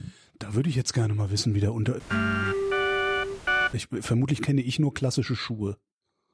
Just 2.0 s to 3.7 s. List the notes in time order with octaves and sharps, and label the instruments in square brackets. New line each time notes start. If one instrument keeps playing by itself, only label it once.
[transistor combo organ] G2 F6 [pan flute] A3
[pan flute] G4
[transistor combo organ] D5 F#5
F#4 D5 F#5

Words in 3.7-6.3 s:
Ich, vermutlich kenne ich nur klassische Schuhe.